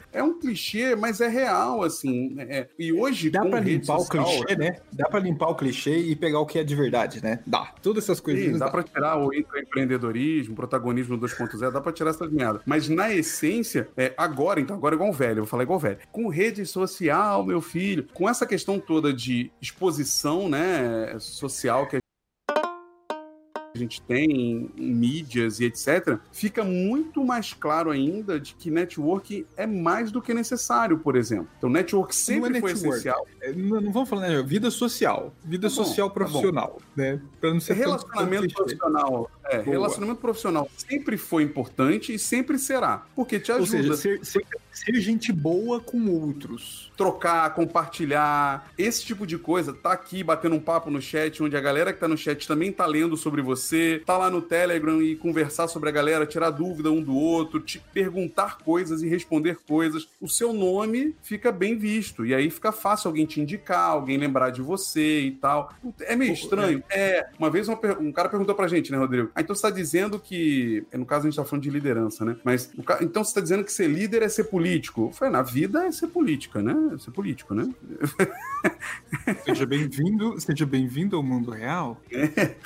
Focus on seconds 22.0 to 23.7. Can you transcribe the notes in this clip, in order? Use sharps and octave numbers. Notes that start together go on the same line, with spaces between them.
D4
D#4
F4
D#4
D#4